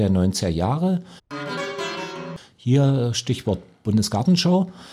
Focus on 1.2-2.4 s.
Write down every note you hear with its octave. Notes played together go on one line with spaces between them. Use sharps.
C#3
G3 G#3 B3
G4 C#5
G#2 E4 F4
F#3
E2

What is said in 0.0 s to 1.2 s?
der 90er Jahre.